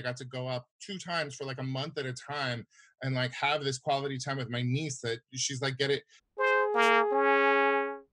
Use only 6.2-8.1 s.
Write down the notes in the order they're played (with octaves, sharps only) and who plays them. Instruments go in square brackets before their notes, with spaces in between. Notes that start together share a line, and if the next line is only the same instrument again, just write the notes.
[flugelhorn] G#4 [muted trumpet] C5
[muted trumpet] A#3
C#4